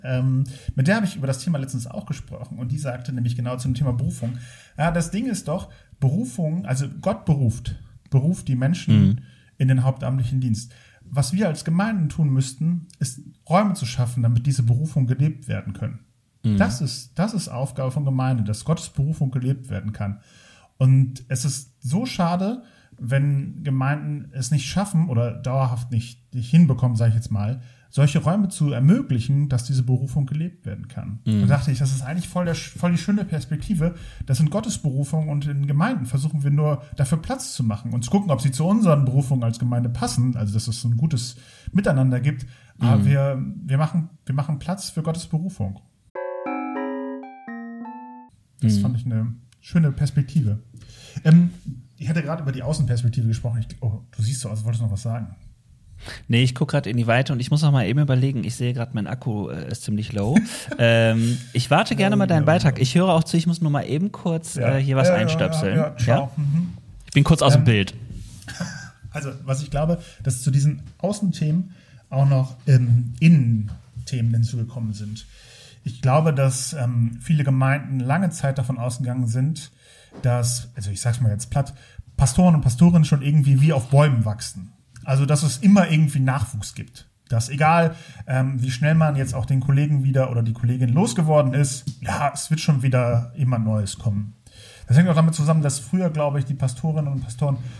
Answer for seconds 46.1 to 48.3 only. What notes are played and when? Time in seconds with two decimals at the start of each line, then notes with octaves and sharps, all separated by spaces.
46.15 F#4 C5 C#5 A5 B5
46.46 C4 D#4 F#5 G#5 E6 D7
46.75 C4 G#4 C#5 A#5 B5 A#6
47.23 G5
47.48 A#3 A#6
47.81 B3 A5